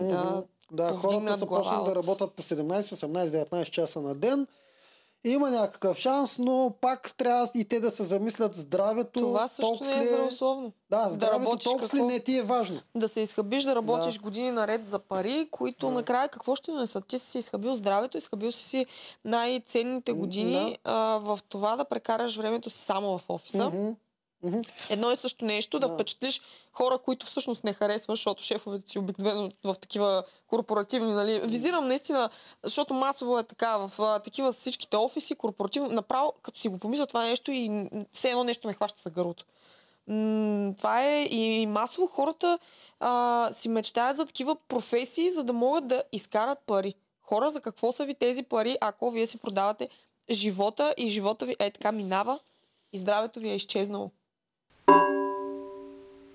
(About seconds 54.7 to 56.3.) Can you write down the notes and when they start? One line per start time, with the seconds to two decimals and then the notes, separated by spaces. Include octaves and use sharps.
54.88 C#4 G4 D5 B5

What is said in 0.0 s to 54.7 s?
да Мгм. Да, хората са почнали да от- работят по 17, 18, 19 часа на ден. Има някакъв шанс, но пак трябва и те да се замислят здравето. Това също толкова не е ли здравословно. Да, да здравето работиш толкова какво? не ти е важно. Да се изхъбиш да работиш Да. години наред за пари, които накрая какво ще донесат? Ти си изхъбил здравето, изхъбил си си най-ценните години а, в това да прекараш времето си само в офиса. Мгм. Едно и също нещо, да, Да. впечатлиш хора, които всъщност не харесваш, защото шефовете си обикновено в такива корпоративни, нали, визирам наистина, защото масово е така, в а, такива всичките офиси, корпоративно, направо, като си го помисля това нещо и все едно нещо ме хваща за гърлото. М, това е и масово хората а, си мечтаят за такива професии, за да могат да изкарат пари. Хора, за какво са ви тези пари, ако вие си продавате живота и живота ви е така минава и здравето ви е изчезнало?